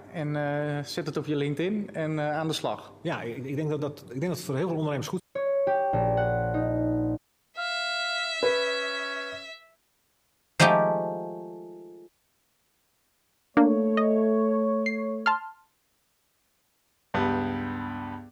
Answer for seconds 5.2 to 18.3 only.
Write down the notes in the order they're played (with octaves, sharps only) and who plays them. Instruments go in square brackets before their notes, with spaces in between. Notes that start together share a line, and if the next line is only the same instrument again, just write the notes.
[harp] C#5
G4
A#1
F#5
D#4
[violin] E5 [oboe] F5
[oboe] C#4 [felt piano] B4
[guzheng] F3 G#3 A3 D#4 G4
[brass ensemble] A3 C#5 [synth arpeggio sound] A#3 D4
[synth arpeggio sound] D#5
C7
A5 C6 F6
[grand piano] C#2 G2 G3 B3